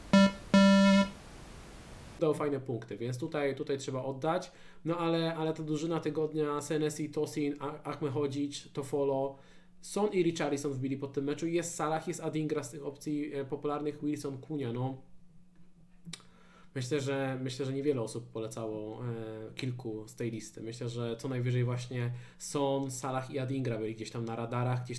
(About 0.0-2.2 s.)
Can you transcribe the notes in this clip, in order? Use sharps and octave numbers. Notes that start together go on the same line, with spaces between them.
G3
G3